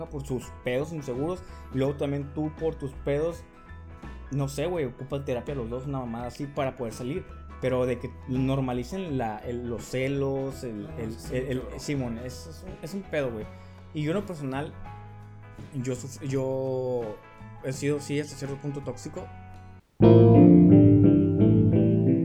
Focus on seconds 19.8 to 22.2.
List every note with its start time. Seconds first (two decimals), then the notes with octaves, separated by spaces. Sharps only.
20.00 A1 A2 F3 A#3 E4
20.34 F2 D3 F3
20.69 A1 G2 D3 G3
21.04 G2 E3 G3
21.37 A1 G2 E3 A3
21.72 A2 E3 G3
22.07 C3 E3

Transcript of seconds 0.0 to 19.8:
por sus pedos inseguros. Y luego también tú por tus pedos, no sé, güey, ocupa terapia los dos, una mamada así para poder salir. Pero de que normalicen la, el- los celos, el, No, el- el-. Simón, es, es un, es un pedo, güey. Y yo en lo personal, yo, yo he sido, sí, hasta cierto punto tóxico.